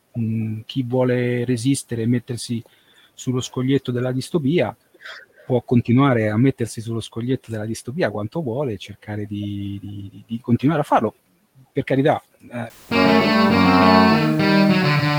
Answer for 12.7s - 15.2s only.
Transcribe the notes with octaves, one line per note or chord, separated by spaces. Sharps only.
F#2 A#3
A3
G2 A3
F#2 A#3
C4
A3
D#3
G3
F#3
D3
D3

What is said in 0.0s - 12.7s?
Mm, chi vuole resistere e mettersi sullo scoglietto della distopia può continuare a mettersi sullo scoglietto della distopia quanto vuole e cercare di, di, di, continuare a farlo. Per carità, eh,